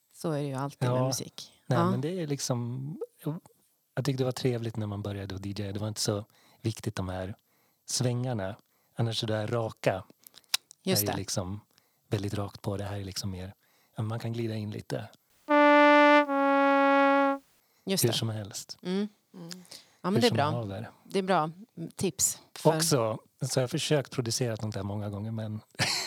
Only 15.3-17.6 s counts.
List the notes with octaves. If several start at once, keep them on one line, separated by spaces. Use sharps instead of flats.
D4
C#4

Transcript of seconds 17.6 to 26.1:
Just hur det. som helst. Mm. Mm. Ja, men det är bra. Det är bra tips. För, Också, så jag har försökt producera sånt här många gånger men